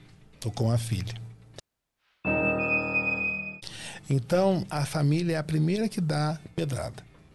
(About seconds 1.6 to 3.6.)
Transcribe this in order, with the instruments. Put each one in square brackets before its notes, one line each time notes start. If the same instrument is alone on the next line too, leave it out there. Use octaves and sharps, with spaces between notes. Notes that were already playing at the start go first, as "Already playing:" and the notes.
[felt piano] D#1 D#4 [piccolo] E7
[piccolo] D#7